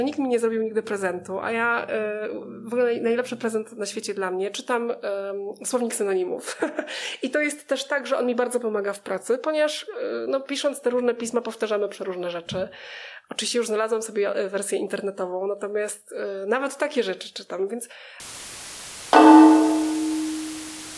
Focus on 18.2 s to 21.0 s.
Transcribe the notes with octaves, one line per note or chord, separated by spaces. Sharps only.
D3 F#3 D#4 E5 F5 A5